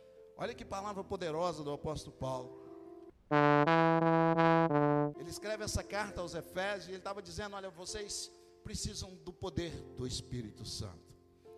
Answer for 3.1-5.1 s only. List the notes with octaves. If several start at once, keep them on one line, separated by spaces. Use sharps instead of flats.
D3
E3
E3
E3
D3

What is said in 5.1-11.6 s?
Ele escreve essa carta aos Efésios e ele estava dizendo: Olha, vocês precisam do poder do Espírito Santo.